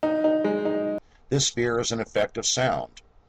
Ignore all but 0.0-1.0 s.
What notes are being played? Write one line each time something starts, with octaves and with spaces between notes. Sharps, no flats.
D#4
D#4
G#3
D#4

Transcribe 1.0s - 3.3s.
this fear is an effect of sound,